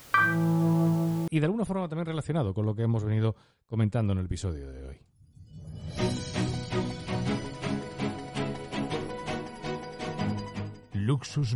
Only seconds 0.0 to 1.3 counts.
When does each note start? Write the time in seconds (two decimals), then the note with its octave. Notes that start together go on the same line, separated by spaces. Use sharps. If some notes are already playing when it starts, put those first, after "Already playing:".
0.14 A2 E3 D6 G6 B6